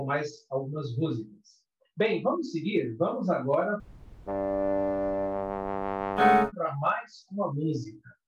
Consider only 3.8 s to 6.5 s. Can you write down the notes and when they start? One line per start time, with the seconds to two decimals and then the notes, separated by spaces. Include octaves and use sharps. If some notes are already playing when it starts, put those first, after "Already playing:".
4.28 G2 D4
6.18 C#3 G#3 A3 D#4 F#5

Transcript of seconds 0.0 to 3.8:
mais algumas músicas. Bem, vamos seguir. Vamos agora